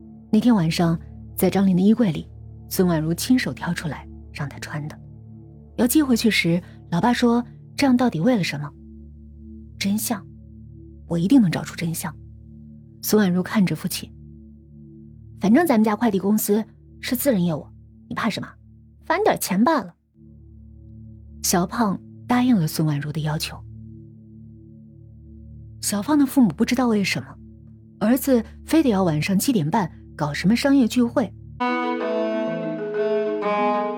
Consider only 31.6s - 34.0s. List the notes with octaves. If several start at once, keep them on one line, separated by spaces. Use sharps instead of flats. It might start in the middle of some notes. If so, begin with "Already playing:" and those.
Already playing: B3
E4
A4
A3 B4
E4
B3
E3
D#4
G#4
A3 G#4
G#4
D#4
F#3 G#3
B3
A4